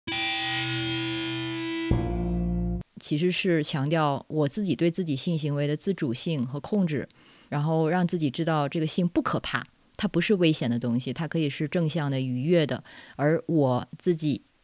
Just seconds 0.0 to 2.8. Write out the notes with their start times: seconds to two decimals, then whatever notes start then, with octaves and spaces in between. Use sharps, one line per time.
0.08 E4 G5
1.90 A#1 F3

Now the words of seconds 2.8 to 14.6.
其实是强调我自己对自己性行为的自主性和控制，然后让自己知道这个性不可怕，它不是危险的东西，它可以是正向的、愉悦的，而我自己